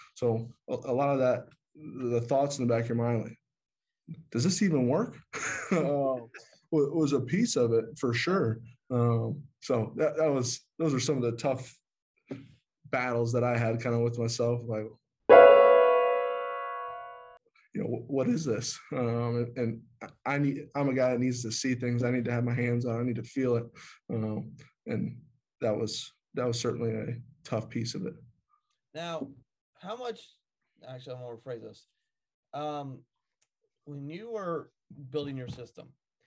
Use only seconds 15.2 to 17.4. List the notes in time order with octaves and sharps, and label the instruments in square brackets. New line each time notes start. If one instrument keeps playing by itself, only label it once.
[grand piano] B4 C#5 E5 F5